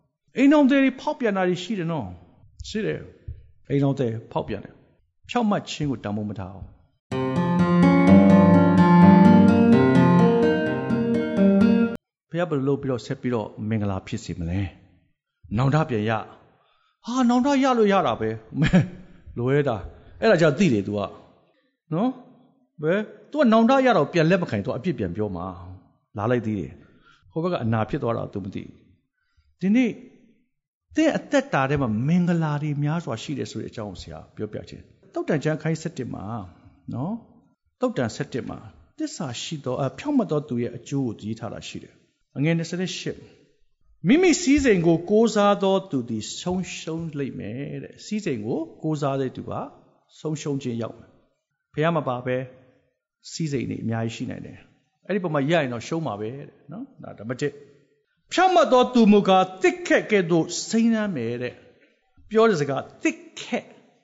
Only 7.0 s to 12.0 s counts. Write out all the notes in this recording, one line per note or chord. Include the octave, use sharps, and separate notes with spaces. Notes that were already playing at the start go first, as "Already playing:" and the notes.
C3
F3
F3
C#4
G2
F3
C#4
F3
G2
A#3
A#3
C3
F3
A#3
D#4
C3
A#3
D#4
G3
A#3